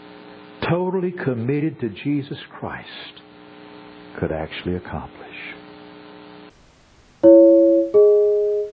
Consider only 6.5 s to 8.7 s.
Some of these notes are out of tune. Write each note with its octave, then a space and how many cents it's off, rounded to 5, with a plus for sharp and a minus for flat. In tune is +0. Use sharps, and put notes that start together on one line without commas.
E4 +25 C#5 +0
G#4 +0 D#5 +0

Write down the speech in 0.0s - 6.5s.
totally committed to Jesus Christ could actually accomplish.